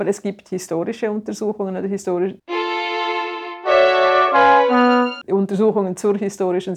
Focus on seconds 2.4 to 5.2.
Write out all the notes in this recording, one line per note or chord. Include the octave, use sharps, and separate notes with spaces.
F4 A4
F#4 A4 C#5 D5 E5
C#4 B4 F5 G#5 C6
B3 F6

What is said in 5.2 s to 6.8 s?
Untersuchungen zur historischen